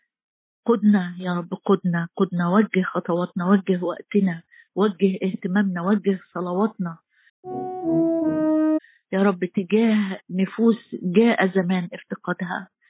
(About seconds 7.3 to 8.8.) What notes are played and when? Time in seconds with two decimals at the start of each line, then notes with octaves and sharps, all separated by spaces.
7.45 C#2 B2 A#3 F#4
7.82 E2 D#3 A#3 E4
8.20 F#1 E2 D#3 G#3 D#4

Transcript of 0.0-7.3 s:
قدنا يا رب قدنا قدنا وجه خطواتنا وجه وقتنا وجه اهتمامنا وجه صلواتنا.